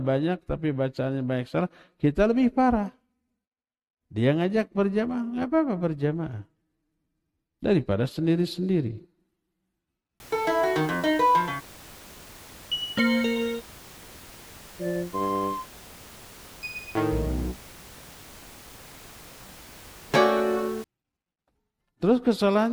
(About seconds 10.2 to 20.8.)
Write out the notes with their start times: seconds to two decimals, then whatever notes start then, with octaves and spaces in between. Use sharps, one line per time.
10.32 A4
10.47 E4
10.63 F#4
10.76 D#3
10.89 F2
11.04 D#4
11.19 B4
11.35 F3
11.48 C#3
12.72 F#7
12.97 A#3 C5 C#7
13.24 A#4
14.80 F3 D5
15.14 G2 C6
16.63 D#7
16.95 A2 D#3
17.12 A#1
17.26 B1
20.14 A3 A#3 C#4 F#4 D5 G5